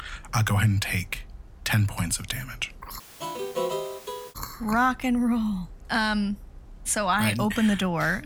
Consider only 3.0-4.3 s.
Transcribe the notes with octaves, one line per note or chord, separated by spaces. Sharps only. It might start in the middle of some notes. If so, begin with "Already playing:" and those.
D4 E4 F4 F#5 B5
B3 G4
F3 B3 C4 F#4 B4 E5
G4 C5 D#5 E5 B5
G#4 B4